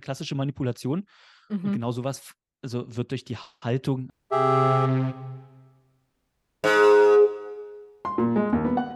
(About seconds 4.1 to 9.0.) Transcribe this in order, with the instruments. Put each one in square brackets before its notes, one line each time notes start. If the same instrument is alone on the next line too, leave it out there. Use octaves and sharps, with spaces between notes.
[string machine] C3 [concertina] G4 G#4 E5
[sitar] G#2
[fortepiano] C6
A#2
G#3
D#2
B3
F#5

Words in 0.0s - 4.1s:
klassische Manipulation. Mhm. Und genau sowas also wird durch die Haltung